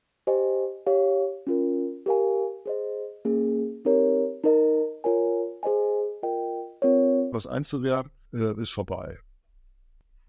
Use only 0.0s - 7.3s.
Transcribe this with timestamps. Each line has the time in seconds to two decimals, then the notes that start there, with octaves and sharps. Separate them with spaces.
0.27 G4 C5 D#5 G#5
0.86 G4 C#5 F5
1.47 C#4 F4 A#4
2.06 G4 A#4 F5 G#5
2.66 G#4 C5 D#5
3.25 A#3 C#4 G#4
3.85 C4 D#4 G4 A#4 C#5
4.44 D#4 A#4 D#5
5.04 F4 A#4 C#5 G#5
5.63 G#4 C5 D#5 G#5
6.23 F4 A#4 D#5 G5
6.82 C4 F4 A#4 C#5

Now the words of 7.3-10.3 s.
was einzuwerfen, äh, ist vorbei.